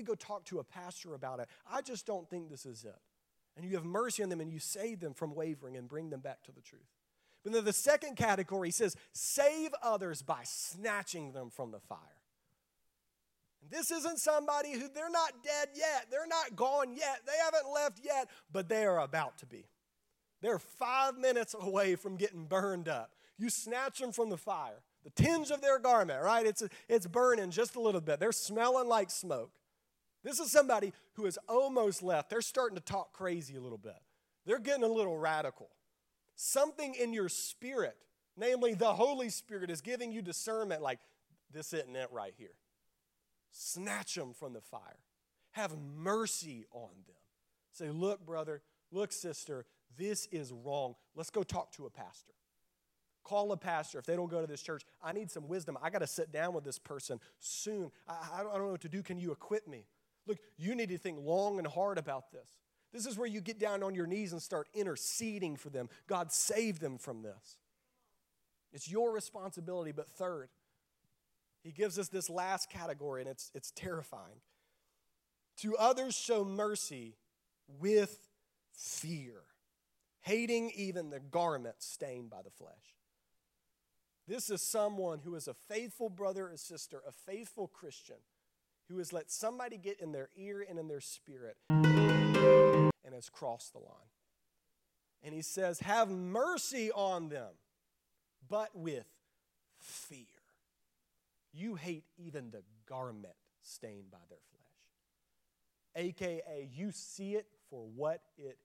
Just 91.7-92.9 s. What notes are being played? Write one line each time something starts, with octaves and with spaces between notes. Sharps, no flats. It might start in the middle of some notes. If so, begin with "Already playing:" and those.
Already playing: D#3
B4
G#3
B4
G3 C5
D#3